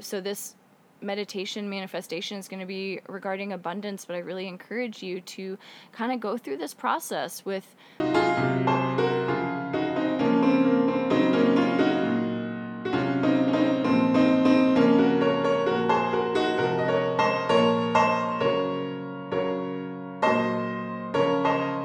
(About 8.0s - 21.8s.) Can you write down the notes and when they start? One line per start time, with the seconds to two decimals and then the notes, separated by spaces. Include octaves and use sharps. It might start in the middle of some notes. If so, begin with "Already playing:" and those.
Already playing: C3 F#3 D#4 F4 F#4
8.14 F4 G#4
8.37 C3 F#3
8.67 G#4 C5
8.98 F#4 A#4
9.28 C#3 F3 F4 G#4
9.73 D#4 F#4
9.96 C4 D#4
10.19 C#3 F3 A#3 C#4
10.43 C4
10.64 A#3
10.88 C4
11.10 C#3 F#3 C4 D#4
11.33 A#3 C#4
11.56 C#4 F4
11.78 D#4 F#4
12.02 A#2 F#3
12.85 F#4
12.93 C3 F#3 C#4 F4
13.23 C4 D#4
13.48 C#4
13.53 C4 D#4
13.84 A#2 F3 C4
14.14 C4 D#4
14.45 C4 D#4
14.75 C#3 F3 A#3 C#4
14.98 F#4 A#4
15.21 A#4 C#5
15.44 A#4 C#5
15.66 A#2 F3 F#4 A#4
15.89 G#4 C5
16.13 F#4 A#4
16.35 D#4 F#4
16.58 C3 F3 F#4 A#4
16.79 D#5
16.88 A#4 C#5
17.19 C5 D#5
17.49 A#2 F3 A#4 C#5
17.95 C5 D#5
18.40 C#3 F#3 A#4 C#5
19.32 C#3 F#3 A#4 C#5
20.22 A#2 F#3 C5 D#5
21.14 C#3 F3 A#4 C#5
21.45 C5 D#5